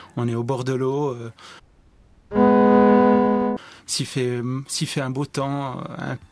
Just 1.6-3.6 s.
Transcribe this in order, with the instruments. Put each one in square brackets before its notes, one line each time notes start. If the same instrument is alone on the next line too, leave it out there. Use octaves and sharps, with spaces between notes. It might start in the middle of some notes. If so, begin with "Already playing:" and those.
[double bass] G#3 B3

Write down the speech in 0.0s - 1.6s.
On est au bord de l'eau. euh,